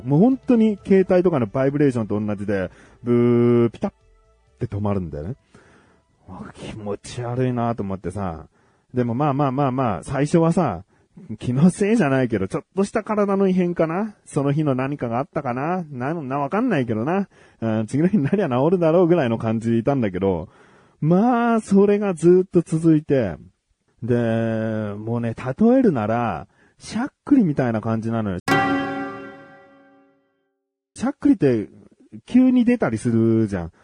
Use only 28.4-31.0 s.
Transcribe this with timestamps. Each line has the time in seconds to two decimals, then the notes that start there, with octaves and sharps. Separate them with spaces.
28.48 C#4 G4